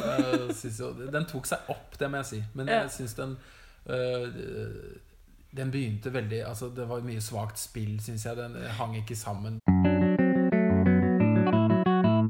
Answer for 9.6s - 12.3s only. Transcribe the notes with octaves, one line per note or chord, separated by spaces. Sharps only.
F#2
F#3 D4
F#3
F#3 C4
F#3
F#3 A3
F#2
F#3 B3
F#3
A2 D4
F#3
F#4
A2 E4
F#3 E4
F#3 F#4
A2 E4